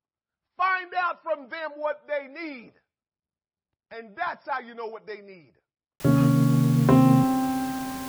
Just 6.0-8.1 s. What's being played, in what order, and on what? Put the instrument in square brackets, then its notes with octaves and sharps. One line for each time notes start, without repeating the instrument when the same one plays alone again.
[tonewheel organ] C3 D#3 A#3 [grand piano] C#4
[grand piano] C4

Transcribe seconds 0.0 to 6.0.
Find out from them what they need. And that's how you know what they need.